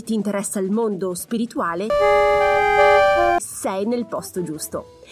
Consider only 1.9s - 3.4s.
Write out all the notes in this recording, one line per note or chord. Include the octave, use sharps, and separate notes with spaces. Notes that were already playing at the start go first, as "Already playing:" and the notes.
Already playing: D5
G#4
G5
D5
F4